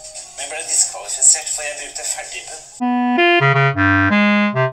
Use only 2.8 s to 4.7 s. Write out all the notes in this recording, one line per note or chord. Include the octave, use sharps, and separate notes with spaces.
B3
F4
C#3
C#3
G2
G#3
C3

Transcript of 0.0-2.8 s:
Men ble diskvalifisert, for jeg brukte ferdigbunn.